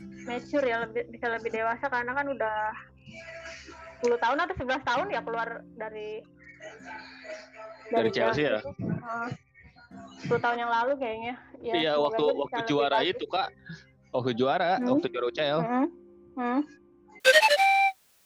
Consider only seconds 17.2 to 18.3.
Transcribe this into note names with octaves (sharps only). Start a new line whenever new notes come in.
C5
D#5
A5
D5
G5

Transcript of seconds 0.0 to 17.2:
mature ya lebih bisa lebih dewasa karena kan udah 10 tahun atau 11 tahun ya keluar dari dari, dari Chelsea ya. Uh, 10 tahun yang lalu kayaknya. Ya, iya, waktu waktu juara itu, Kak. Waktu juara, hmm? waktu juara UCL. Hmm? Hmm?